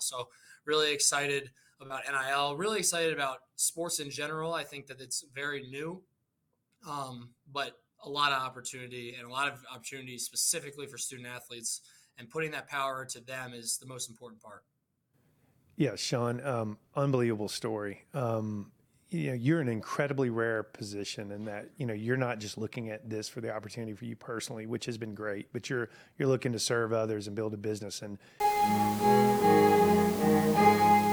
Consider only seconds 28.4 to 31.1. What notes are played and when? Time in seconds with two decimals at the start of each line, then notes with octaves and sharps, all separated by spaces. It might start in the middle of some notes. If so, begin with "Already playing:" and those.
Already playing: G#4 G#5
28.61 G#2 F#3
28.99 B2 G#3 G#4 G#5
29.37 G#2 D#3 F#3 G#4 G#5
29.76 F#2 F3 G#3
30.15 F#2 D#3 G#3
30.53 G#2 F3 G#3 G#4 G#5